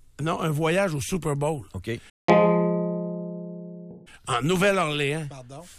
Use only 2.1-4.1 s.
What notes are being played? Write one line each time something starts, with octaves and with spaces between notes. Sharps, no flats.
F3 G#3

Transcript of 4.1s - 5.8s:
en Nouvelle-Orléans. Pardon?